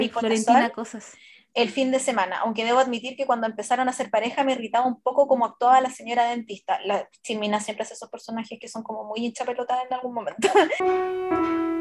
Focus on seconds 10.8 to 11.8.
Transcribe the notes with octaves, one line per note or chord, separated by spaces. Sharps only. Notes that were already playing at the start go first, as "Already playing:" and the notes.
Already playing: F#4
E4